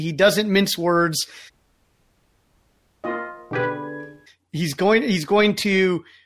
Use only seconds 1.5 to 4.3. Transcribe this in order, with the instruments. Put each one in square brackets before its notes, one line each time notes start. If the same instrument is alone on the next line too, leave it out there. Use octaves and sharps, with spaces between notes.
[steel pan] A#3 F4 D#5
[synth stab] B2 G4 B4 [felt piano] D3 G#4 G#6